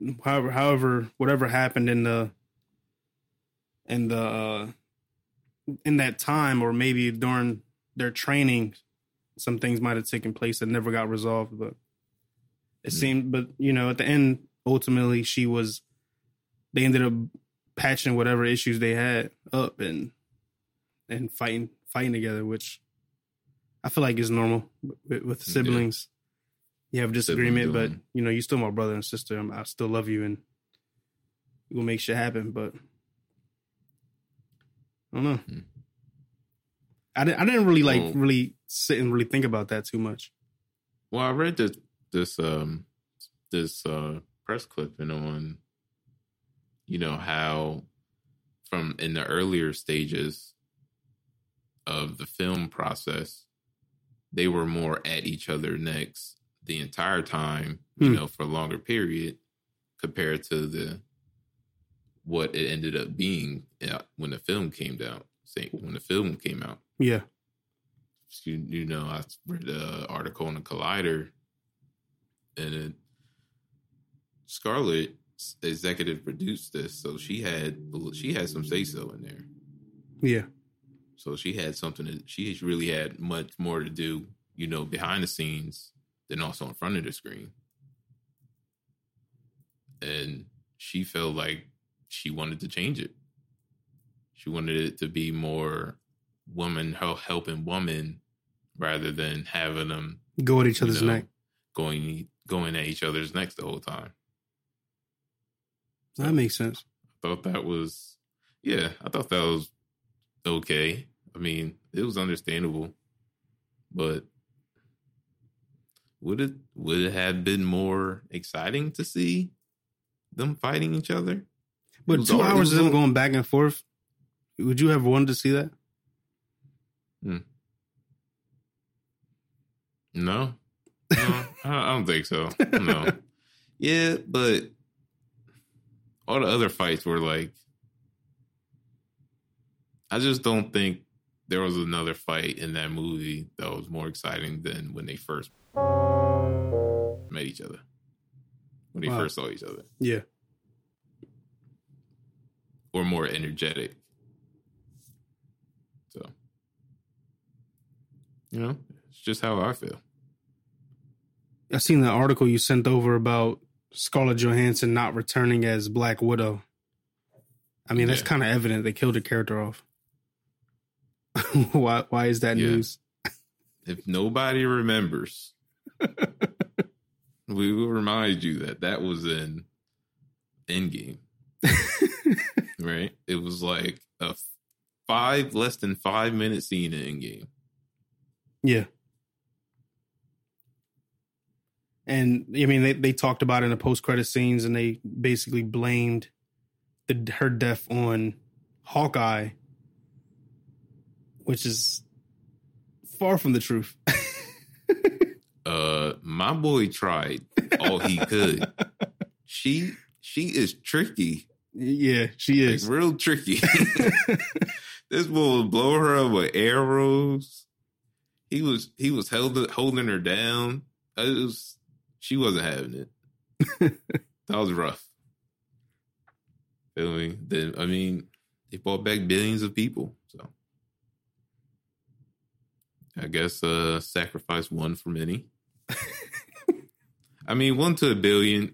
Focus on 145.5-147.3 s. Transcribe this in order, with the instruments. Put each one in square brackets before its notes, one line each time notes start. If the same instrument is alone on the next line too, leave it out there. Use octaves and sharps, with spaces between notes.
[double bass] F#2 C3 [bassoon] C#4
[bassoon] A#2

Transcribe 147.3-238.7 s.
met each other. When they Wow. first saw each other. Yeah. Or more energetic. So you know, it's just how I feel. I seen the article you sent over about Scarlett Johansson not returning as Black Widow. I mean, that's Yeah. kind of evident. They killed her character off. why? Why is that Yeah. news? if nobody remembers, we will remind you that that was in Endgame, right? It was like a five, less than five minute scene in Endgame. Yeah. And I mean, they, they talked about it in the post credit scenes, and they basically blamed the her death on Hawkeye, which is far from the truth. Uh, my boy tried all he could. She she is tricky, yeah, she like is. real tricky. this boy was blowing her up with arrows. He was he was held holding her down. It was she wasn't having it. that was rough. Feel me? Then I mean, they brought back billions of people, so I guess uh sacrifice one for many. I mean, one to a billion.